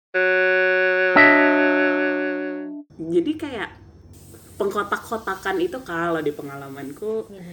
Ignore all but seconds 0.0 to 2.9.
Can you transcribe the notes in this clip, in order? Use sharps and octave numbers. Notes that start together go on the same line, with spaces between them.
F#3
D4 D#5 E5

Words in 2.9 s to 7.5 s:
jadi kayak pengkotak-kotakan itu kalau di pengalamanku